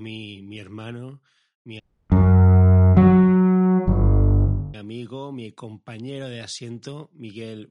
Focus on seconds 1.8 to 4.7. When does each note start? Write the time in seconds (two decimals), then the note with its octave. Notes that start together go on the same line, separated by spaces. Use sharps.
2.12 F#2
2.97 F#3
3.87 G1